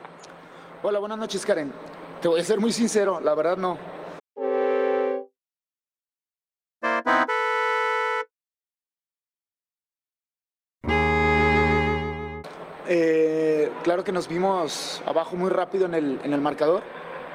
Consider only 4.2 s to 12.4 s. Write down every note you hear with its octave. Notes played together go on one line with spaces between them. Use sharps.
C4 G4 A4 B4 C#5
A#3 E4 C5 D5
B3 C4 D#4 E4 B4
A4 B4
D#2 G#4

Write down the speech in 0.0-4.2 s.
Hola, buenas noches Karen. Te voy a ser muy sincero, la verdad no.